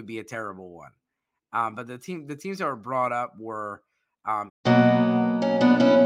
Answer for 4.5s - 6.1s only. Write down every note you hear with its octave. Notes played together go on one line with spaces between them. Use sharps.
B2 F#3 A#3 B3
C#4
B3 D4
C#4 E4